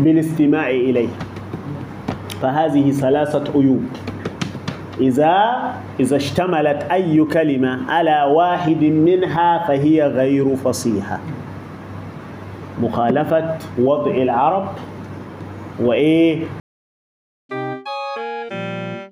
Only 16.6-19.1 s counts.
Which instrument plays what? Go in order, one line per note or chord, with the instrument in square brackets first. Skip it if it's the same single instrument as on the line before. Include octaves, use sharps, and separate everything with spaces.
[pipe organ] C3 D#4 G5 [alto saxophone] G4
[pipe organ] C#5 D#6 [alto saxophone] G#5
[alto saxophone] A#3 [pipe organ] G#5
[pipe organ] A#2 F3 [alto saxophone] G3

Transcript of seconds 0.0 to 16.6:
بالاستماع إليها فهذه ثلاثة عيوب. إذا إذا اشتملت أي كلمة على واحد منها فهي غير فصيحة. مخالفة وضع العرب وإيه؟